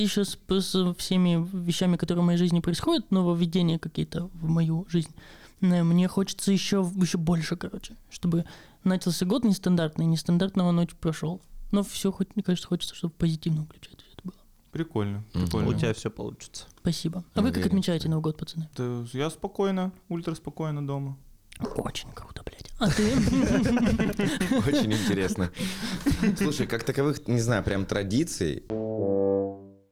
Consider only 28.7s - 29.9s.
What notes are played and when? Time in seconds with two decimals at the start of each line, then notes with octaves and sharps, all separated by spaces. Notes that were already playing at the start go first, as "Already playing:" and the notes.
Already playing: A2
28.98 G2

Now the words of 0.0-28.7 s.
еще с, с всеми вещами, которые в моей жизни происходят, нововведения какие-то в мою жизнь, мне хочется еще, еще больше, короче, чтобы начался год нестандартный, нестандартного ночь прошел. Но все, хоть, мне кажется, хочется, чтобы позитивно включать все это было. Прикольно, прикольно. У тебя все получится. Спасибо. А вы как отмечаете Новый год, пацаны? Да я спокойно, ультра спокойно дома. Очень круто, блядь. А ты? Очень интересно. Слушай, как таковых, не знаю, прям традиций